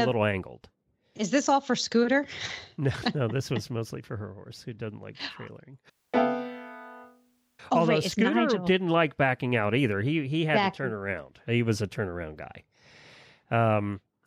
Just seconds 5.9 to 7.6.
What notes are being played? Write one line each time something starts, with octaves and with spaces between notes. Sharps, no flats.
B3 A4 E5 F5 G5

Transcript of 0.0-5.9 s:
a little angled. Is this all for Scooter? No, no, this was mostly for her horse who doesn't like trailering.